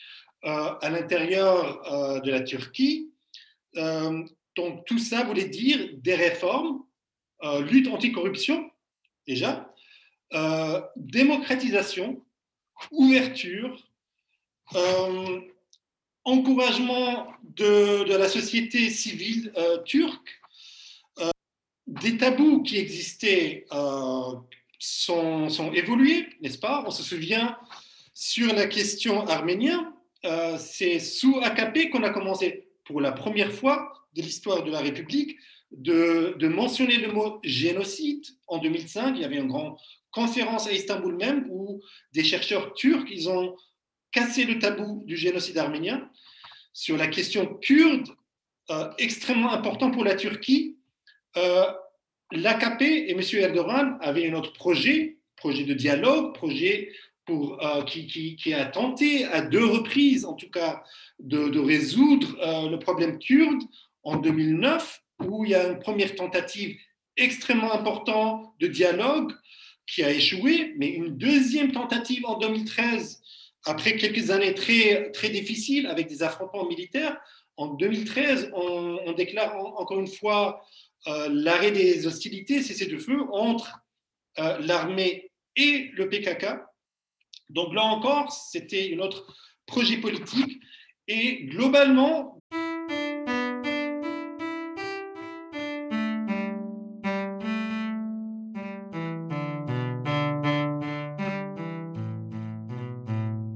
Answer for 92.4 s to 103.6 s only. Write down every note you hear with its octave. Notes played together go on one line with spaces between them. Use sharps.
E4
D4
B3
D4
E4
E4
G4
E4
D4
A3
G3
G3
A3
G3
E3
D3
B2
D3
D3
D3
G3
E3
A2
A2
B2
A2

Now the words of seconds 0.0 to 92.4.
Euh, à l'intérieur de la Turquie. Donc tout ça voulait dire des réformes, lutte anticorruption déjà, démocratisation, ouverture, encouragement de, de, la société civile turque, des tabous qui existaient sont, sont, évolués, n'est-ce pas? On se souvient sur la question arménienne, euh, c'est sous AKP qu'on a commencé pour la première fois de l'histoire de la République de, mentionner le mot génocide. En 2005, il y avait une grande conférence à Istanbul même où des chercheurs turcs, ils ont cassé le tabou du génocide arménien sur la question kurde, euh, extrêmement important pour la Turquie. Euh, l'AKP et M. Erdogan avaient un autre projet, projet de dialogue, projet pour, euh, qui, qui, a tenté à deux reprises, en tout cas, de, de résoudre le problème kurde en 2009, où il y a une première tentative extrêmement importante de dialogue qui a échoué, mais une deuxième tentative en 2013, après quelques années très, très difficiles avec des affrontements militaires. En 2013, on, déclare encore une fois euh, l'arrêt des hostilités, cessez de feu entre euh, l'armée et le PKK. Donc là encore, c'était un autre projet politique. Et globalement,